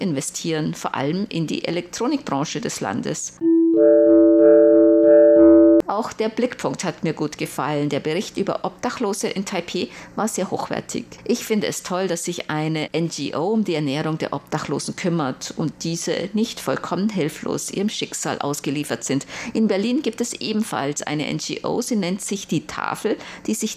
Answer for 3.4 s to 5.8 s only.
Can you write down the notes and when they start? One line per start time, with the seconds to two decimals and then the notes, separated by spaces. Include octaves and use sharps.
3.41 E4
3.74 A4 D5
4.06 E4
4.38 A4 D5
4.71 E4
5.03 A4 D5
5.36 E4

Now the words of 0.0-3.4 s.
investieren, vor allem in die Elektronikbranche des Landes.